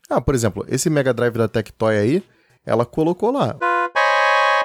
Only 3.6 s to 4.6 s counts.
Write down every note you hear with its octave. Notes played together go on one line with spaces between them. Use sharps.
F4 B4
C5 C#5 D#5 G#5 B5 C#6